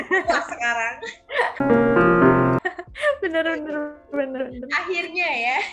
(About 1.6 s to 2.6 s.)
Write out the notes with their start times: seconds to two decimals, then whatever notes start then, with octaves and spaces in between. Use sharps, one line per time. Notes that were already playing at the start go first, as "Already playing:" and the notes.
Already playing: C3 C#4
1.70 A#3
1.96 F3
2.22 C3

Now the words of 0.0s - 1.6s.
wah sekarang.